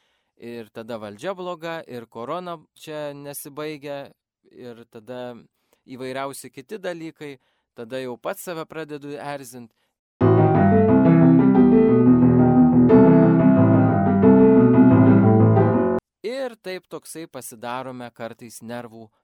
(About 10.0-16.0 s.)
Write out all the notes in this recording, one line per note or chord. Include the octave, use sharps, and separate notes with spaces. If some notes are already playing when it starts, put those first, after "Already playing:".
A1 F#4
D#3
G2
A3
C2
E3
C3
G3
E2 G4
A3
B2
E2
E1
D#3
E2
E1
C2 A4
E3
C3
C2
A1
D#3
G2
G3
C2 A4
A3
B2
C2
A1
G3
A2
A1
F#1 G4
F#3